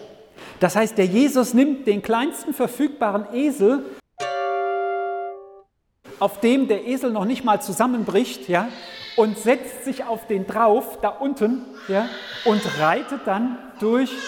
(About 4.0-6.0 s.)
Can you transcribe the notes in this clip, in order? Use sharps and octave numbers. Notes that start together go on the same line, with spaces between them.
G4 C#5 D5 F5